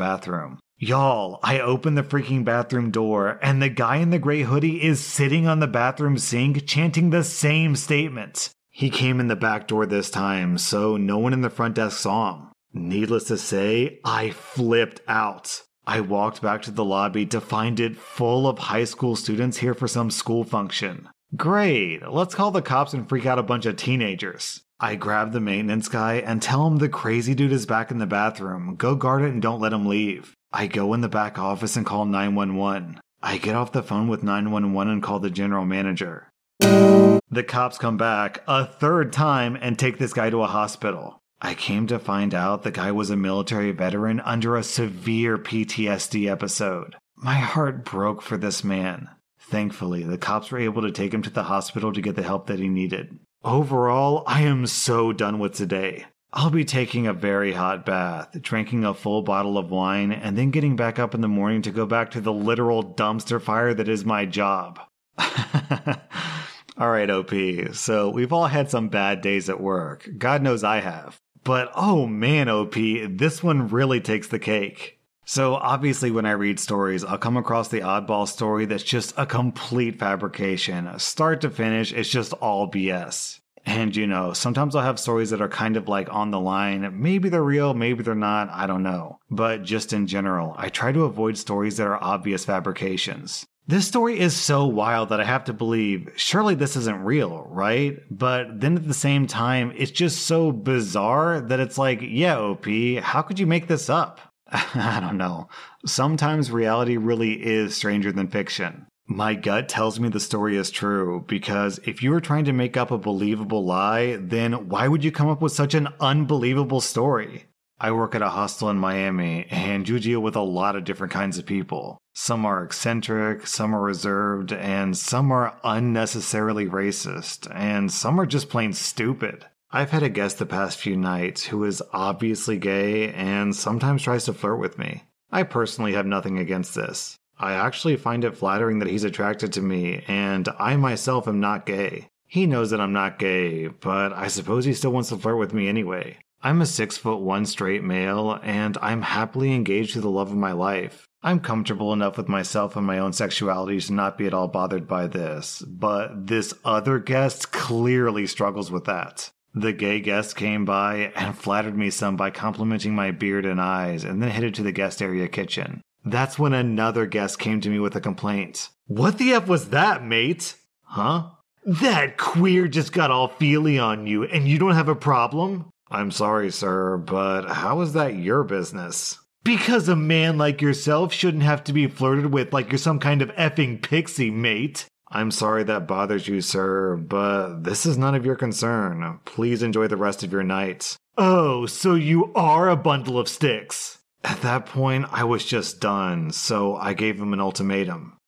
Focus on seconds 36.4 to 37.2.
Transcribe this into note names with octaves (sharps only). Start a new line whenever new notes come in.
A2 G3 G#3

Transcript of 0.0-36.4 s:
bathroom. Y'all, I open the freaking bathroom door, and the guy in the gray hoodie is sitting on the bathroom sink chanting the same statement. He came in the back door this time, so no one in the front desk saw him. Needless to say, I flipped out. I walked back to the lobby to find it full of high school students here for some school function. Great, let's call the cops and freak out a bunch of teenagers. I grab the maintenance guy and tell him the crazy dude is back in the bathroom. Go guard it and don't let him leave. I go in the back office and call 911. I get off the phone with 911 and call the general manager.